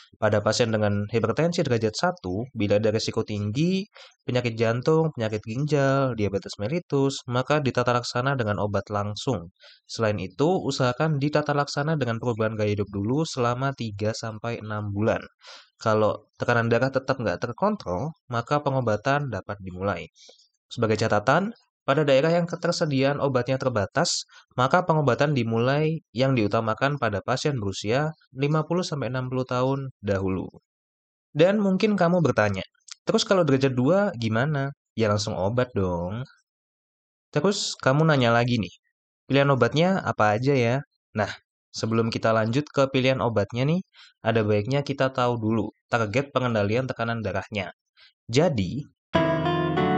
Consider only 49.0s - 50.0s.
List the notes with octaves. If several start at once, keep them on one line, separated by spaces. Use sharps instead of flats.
F2 C3 D#3 E4
F4
D3 F#3 A3 F#4